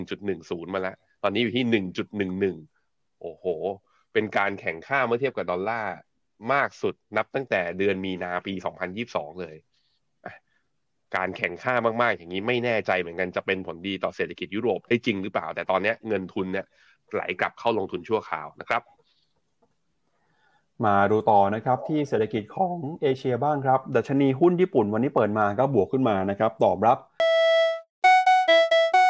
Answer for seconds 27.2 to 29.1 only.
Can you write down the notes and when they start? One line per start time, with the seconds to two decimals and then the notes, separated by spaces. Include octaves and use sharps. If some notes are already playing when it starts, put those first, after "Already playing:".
Already playing: E5
28.04 F#5
28.27 F#5
28.48 E5
28.71 E5
28.94 F#5